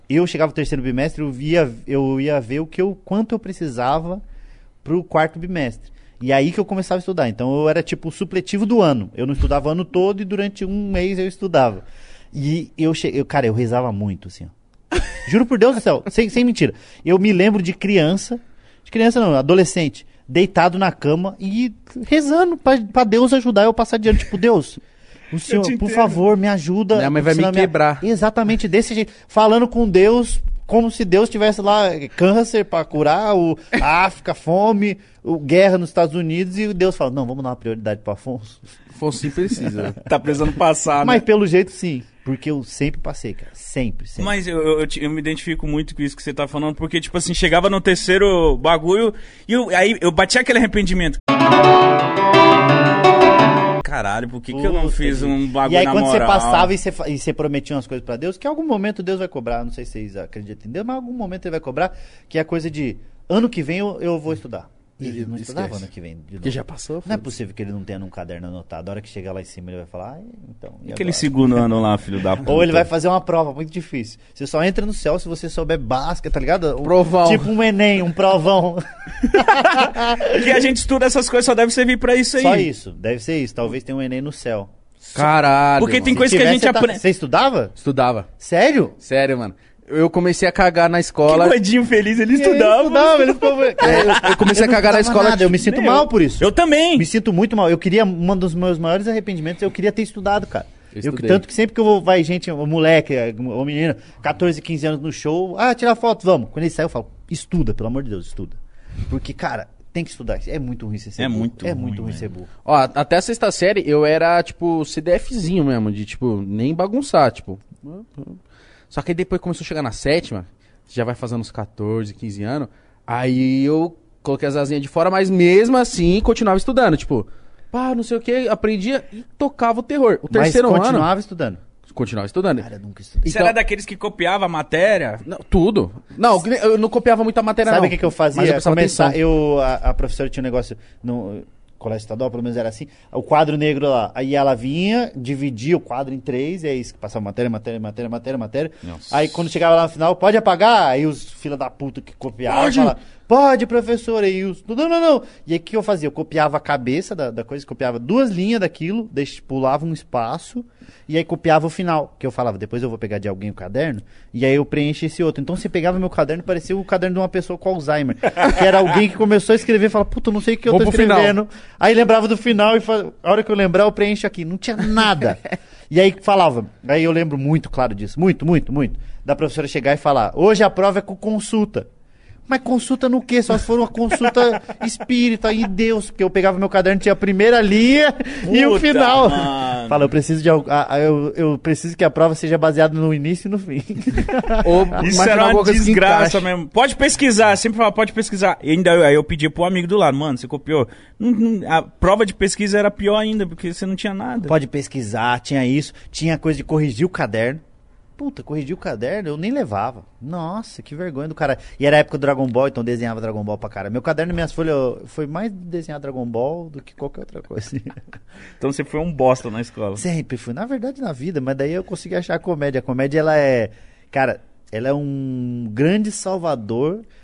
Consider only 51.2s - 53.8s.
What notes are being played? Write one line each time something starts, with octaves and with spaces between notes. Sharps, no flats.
C#3 A3 C#4
C#4 E4
C#3
D4 F#4
C#3 F#4 A4
E3
E3
G3
C#3 E4 G4
C#3
D3
G3
G3 D4 F#4
G3 C#4 E4
D3 A3 C#4
G3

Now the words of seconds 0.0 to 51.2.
Eu chegava no terceiro bimestre, eu, via, eu ia ver o que eu, quanto eu precisava pro quarto bimestre. E aí que eu começava a estudar. Então eu era tipo o supletivo do ano. Eu não estudava o ano todo e durante um mês eu estudava. E eu cheguei, cara, eu rezava muito, assim, ó. Juro por Deus do céu, sem, sem mentira. Eu me lembro de criança, de criança não, adolescente, deitado na cama e rezando pra, pra Deus ajudar eu a passar de ano. Tipo, Deus, o senhor, por favor, me ajuda. Minha mãe vai me quebrar. Exatamente desse jeito. Falando com Deus como se Deus tivesse lá câncer pra curar, o a África, fome, o guerra nos Estados Unidos e Deus fala: "Não, vamos dar uma prioridade pro Afonso". Fosse sim precisa. Tá precisando passar, Mas né? pelo jeito sim, porque eu sempre passei, cara, sempre, sempre. Mas eu, eu, eu me identifico muito com isso que você tá falando, porque, tipo assim, chegava no terceiro bagulho e eu, aí eu bati aquele arrependimento.